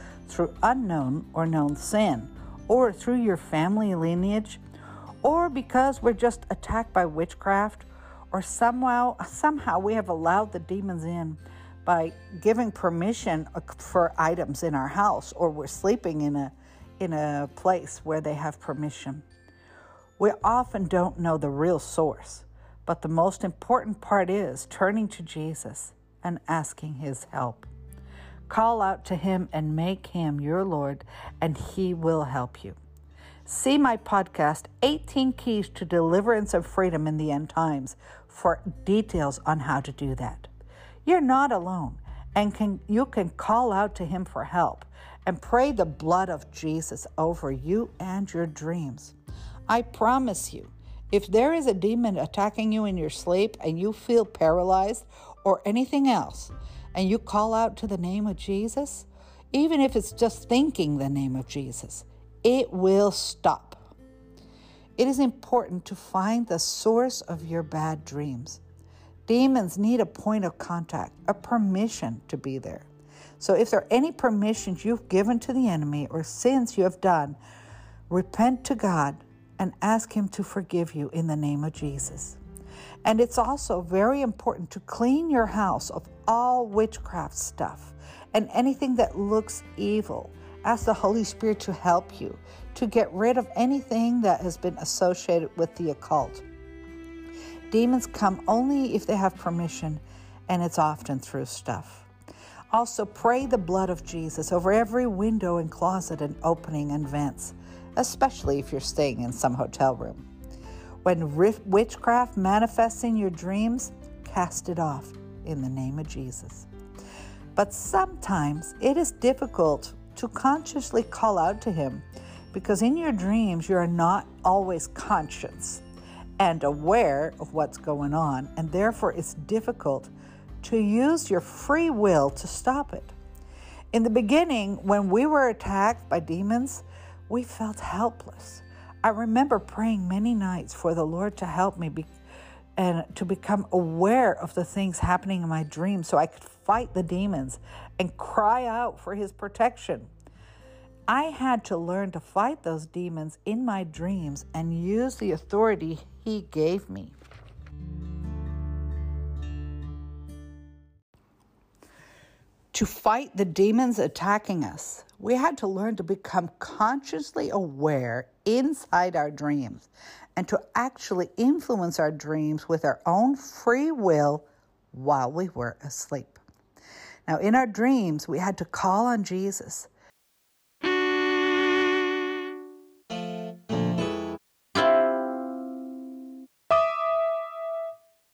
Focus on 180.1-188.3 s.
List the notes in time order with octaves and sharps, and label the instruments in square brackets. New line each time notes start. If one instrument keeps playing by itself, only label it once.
[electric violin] D4 F#4
[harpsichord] F3 A3
[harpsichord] F2 A3 [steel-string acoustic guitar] A#2 D3
[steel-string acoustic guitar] F2 G#3 E4 [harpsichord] A4 B4 C#5
[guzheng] C4 E4 F4 G4
[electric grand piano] E5 D6 D#6